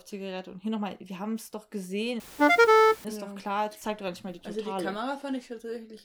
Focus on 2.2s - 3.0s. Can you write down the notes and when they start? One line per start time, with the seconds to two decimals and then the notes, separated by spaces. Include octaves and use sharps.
2.40 D4
2.49 F5
2.58 A#4
2.67 A4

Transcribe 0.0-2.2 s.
Zigarette und hier nochmal, wir haben es doch gesehen,